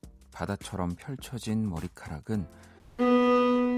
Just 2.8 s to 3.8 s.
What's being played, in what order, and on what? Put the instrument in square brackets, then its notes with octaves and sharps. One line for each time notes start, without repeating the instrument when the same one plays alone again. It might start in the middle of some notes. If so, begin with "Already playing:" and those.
[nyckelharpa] B3